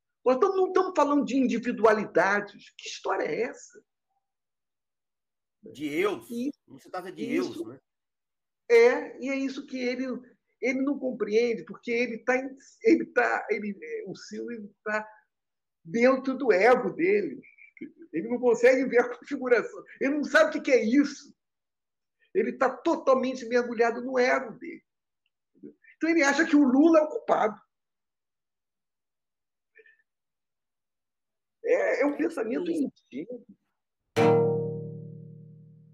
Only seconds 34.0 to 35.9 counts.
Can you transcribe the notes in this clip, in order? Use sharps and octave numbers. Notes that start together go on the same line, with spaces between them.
A#2 D#3 F#3 G3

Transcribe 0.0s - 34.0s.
Nós não estamos falando de individualidades. Que história é essa? De eus. Não se trata de eus, né? É, e é isso que ele, ele não compreende, porque ele está. Ele tá, ele, o Silvio está dentro do ego dele. Ele não consegue ver a configuração. Ele não sabe o que é isso. Ele está totalmente mergulhado no ego dele. Então ele acha que o Lula é o culpado. É, é um pensamento ingênuo.